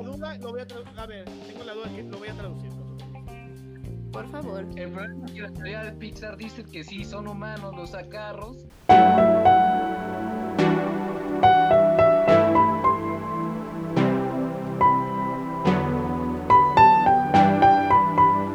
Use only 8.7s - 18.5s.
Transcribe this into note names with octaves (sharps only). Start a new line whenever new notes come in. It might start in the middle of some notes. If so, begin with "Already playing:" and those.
G2 F#3 A3 E4 F#5
E5
F#5
E3 G3 D4 F#4
F#5
E5
E5
G2 E3 A3 E4 E5
B5
C6
C3 E3 G3 C4
B5
E2 D3 F#3 B3
B5
A5
G5
G2 E3 G3 D4 G5
G5
B5
B5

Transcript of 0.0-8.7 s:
duda, lo voy a traducir. A ver, tengo la duda que lo voy a traducir. Por favor. El problema es que la teoría de Pixar dice que sí son humanos los carros